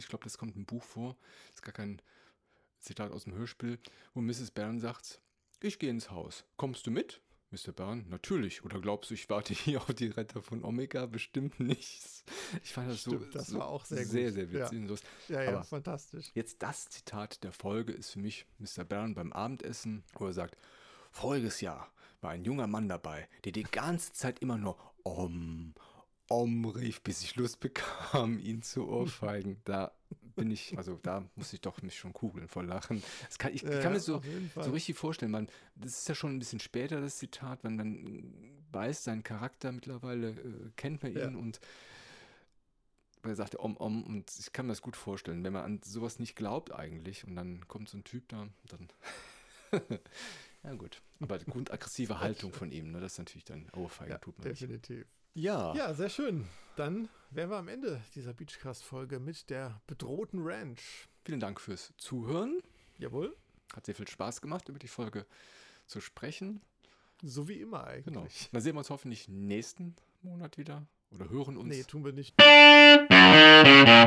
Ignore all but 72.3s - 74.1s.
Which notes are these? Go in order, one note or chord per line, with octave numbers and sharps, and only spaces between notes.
D4
F#2
D#3
C#3
A#2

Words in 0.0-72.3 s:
Ich glaube, das kommt im Buch vor. Das ist gar kein Zitat aus dem Hörspiel, wo Mrs. Barron sagt: Ich gehe ins Haus. Kommst du mit? Mr. Byrne, natürlich. Oder glaubst du, ich warte hier auf die Retter von Omega? Bestimmt nicht. Ich fand das Stimmt, so, das war auch sehr, sehr, sehr witzig. Ja, ja, ja fantastisch. Jetzt das Zitat der Folge ist für mich Mr. Byrne beim Abendessen, wo er sagt, voriges Jahr war ein junger Mann dabei, der die ganze Zeit immer nur Om, Om rief, bis ich Lust bekam, ihn zu ohrfeigen. Da bin ich, also da muss ich doch mich schon kugeln vor Lachen. Das kann, ich, ich kann mir so, so richtig vorstellen, man, das ist ja schon ein bisschen später, das Zitat, wenn man weiß, seinen Charakter mittlerweile äh, kennt man ihn ja. und er sagte Om Om und ich kann mir das gut vorstellen, wenn man an sowas nicht glaubt eigentlich und dann kommt so ein Typ da, dann ja gut, aber grundaggressive Haltung von ihm, ne, das ist natürlich dann Ohrfeige, ja, tut man definitiv. nicht. Ja. Ja, sehr schön. Dann wären wir am Ende dieser Beachcast-Folge mit der bedrohten Ranch. Vielen Dank fürs Zuhören. Jawohl. Hat sehr viel Spaß gemacht, über die Folge zu sprechen. So wie immer eigentlich. Genau. Dann sehen wir uns hoffentlich nächsten Monat wieder. Oder hören uns. Nee, tun wir nicht.